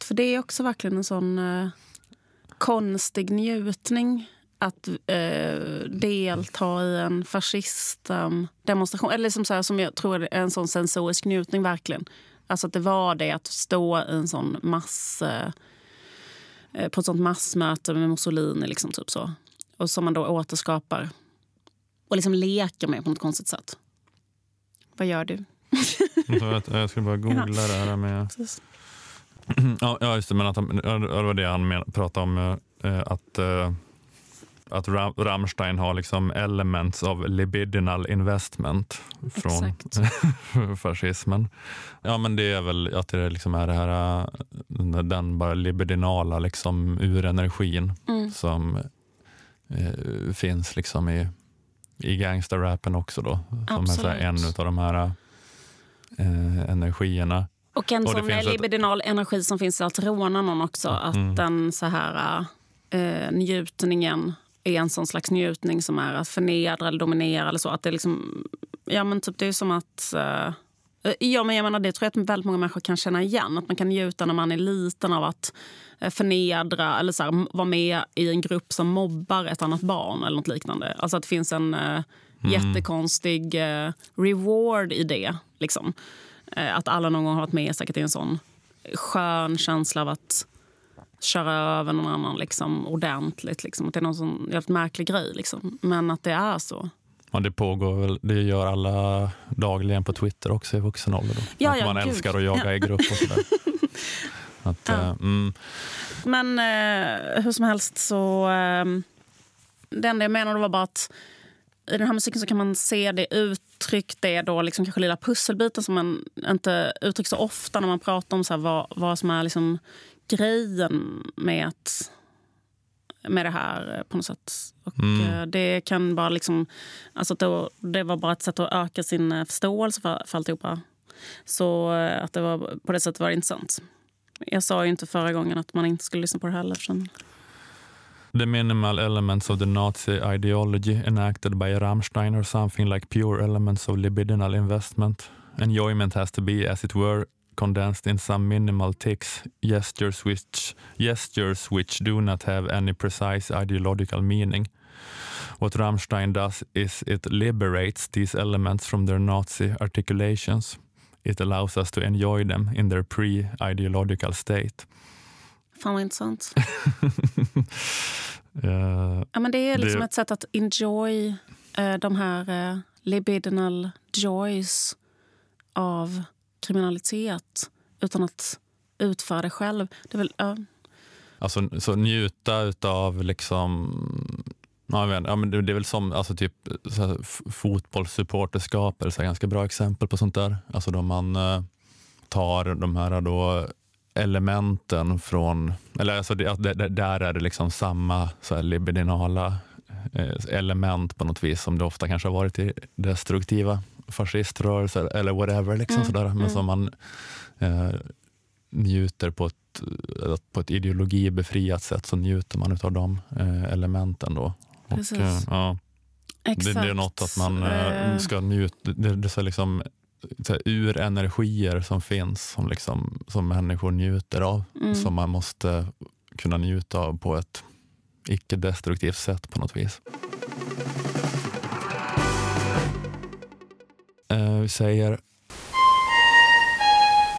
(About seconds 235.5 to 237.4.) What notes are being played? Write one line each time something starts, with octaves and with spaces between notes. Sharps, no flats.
C6
A#5
G#5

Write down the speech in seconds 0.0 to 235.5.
För det är också verkligen en sån eh, konstig njutning att eh, delta i en fascistdemonstration. Eller liksom så här, som jag tror är en sån sensorisk njutning verkligen. Alltså att det var det att stå i en sån mass... Eh, på ett sånt massmöte med Mussolini. Liksom, typ så. Och som man då återskapar och liksom leker med på något konstigt sätt. Vad gör du? Jag, skulle bara googla det här med... Precis. Ja, ja, just det. Men att han, det var det han pratade om. eh, Att, eh, att Ra- Rammstein har liksom elements of libidinal investment från fascismen. Ja, men det är väl att det liksom är det här, eh, den- bara libidinala liksom urenergin Mm. som eh, finns liksom i, i gangsterrappen också. Då, som är så här en Absolut. av de här eh, energierna. Och en Och sån finns ett- Mm. libidinal energi som finns i att råna någon också. Att den så här eh, njutningen är en sån slags njutning som är att förnedra eller dominera eller så. Att det är liksom, ja men typ det är som att eh, Ja, men jag menar, det tror jag att väldigt många människor kan känna igen. Att man kan njuta när man är liten av att eh, förnedra eller så här, vara med i en grupp som mobbar ett annat barn eller något liknande. Alltså att det finns en eh, jättekonstig eh, reward i det. Liksom. Eh, att alla någon gång har varit med säkert i en sån skön känsla av att köra över någon annan liksom, ordentligt. Liksom. Att det är någon sån jävligt märklig grej. Liksom. Men att det är så. Ja, det pågår väl, det gör alla dagligen på Twitter också i vuxen ålder. Då. Ja, att ja, man gud. älskar att jaga i grupp och sådär. att, Ja. eh, mm, Men eh, hur som helst så... Eh, det enda jag menade var bara att i den här musiken så kan man se det uttryckt, det då liksom kanske lilla pusselbiten som man inte uttrycker så ofta när man pratar om så vad, vad som är liksom grejen med att med det här på något sätt. Och eh, det kan bara liksom... Alltså då, det var bara ett sätt att öka sin eh, förståelse för, för alltihopa. Så eh, att det var, på det sättet var det intressant. Jag sa ju inte förra gången att man inte skulle lyssna på det heller. Eftersom, The minimal elements of the Nazi ideology enacted by Rammstein are something like pure elements of libidinal investment. Enjoyment has to be, as it were, condensed in some minimal tics, gestures which, gestures which do not have any precise ideological meaning. What Rammstein does is it liberates these elements from their Nazi articulations. It allows us to enjoy them in their pre-ideological state. fan vad intressant. Eh, Ja, men det är liksom Det- ett sätt att enjoy eh, de här eh, libidinal joys av kriminalitet utan att utföra det själv. Det är väl, ja, Alltså så njuta utav liksom Ja, men, ja, men det, det är väl som alltså, typ, fotbollssupporterskap, är ganska bra exempel på sånt där. Alltså då man eh, tar de här då elementen från, eller alltså det, det, där är det liksom samma så här libidinala element på något vis som det ofta kanske har varit i destruktiva fasciströrelser eller whatever. Liksom mm, sådär, men mm. som man eh, njuter på ett, på ett ideologibefriat sätt så njuter man av de eh, elementen. Då. Och, eh, ja, det, det, är något att man eh, eh. ska njuta, det, det är liksom så här, urenergier som finns som, liksom, som människor njuter av, mm. som man måste kunna njuta av på ett icke-destruktivt sätt på något vis. Eh, vi säger